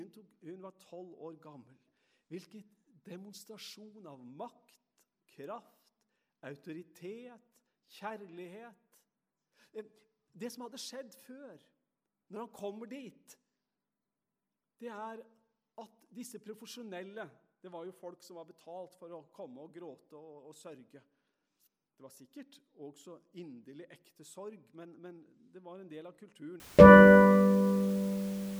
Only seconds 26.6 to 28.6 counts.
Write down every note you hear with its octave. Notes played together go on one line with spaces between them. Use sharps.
G3 B4 D5